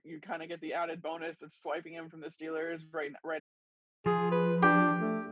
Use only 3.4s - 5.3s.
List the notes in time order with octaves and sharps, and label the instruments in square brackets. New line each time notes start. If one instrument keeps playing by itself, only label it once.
[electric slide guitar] F3 [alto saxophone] G#4
[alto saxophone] B4
[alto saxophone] D4 [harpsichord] G4
[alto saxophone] A3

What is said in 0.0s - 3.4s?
You kind of get the added bonus of swiping him from the Steelers right right